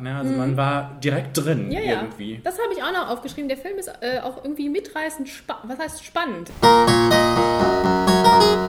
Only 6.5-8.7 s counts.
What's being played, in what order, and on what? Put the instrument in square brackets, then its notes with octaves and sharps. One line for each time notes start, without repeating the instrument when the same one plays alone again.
[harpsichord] A#2 A#4
A#2 C#5
A#2 D#5
A#2
F#2
F#2
F#2 C#5
A#4
F#2
G#4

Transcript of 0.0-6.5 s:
Ne? Also man war direkt drin Mhm. Ja, ja. irgendwie. Das habe ich auch noch aufgeschrieben. Der Film ist äh, auch irgendwie mitreißend, spa was heißt spannend?